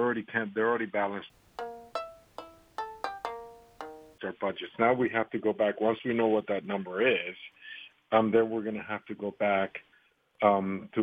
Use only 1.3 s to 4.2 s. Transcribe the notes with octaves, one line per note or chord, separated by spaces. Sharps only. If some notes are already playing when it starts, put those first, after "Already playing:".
A#3
E5
E4
A4
G4
A#3
D#3